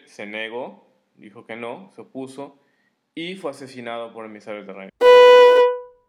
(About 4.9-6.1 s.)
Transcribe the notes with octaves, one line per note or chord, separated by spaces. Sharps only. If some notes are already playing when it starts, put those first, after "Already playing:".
B4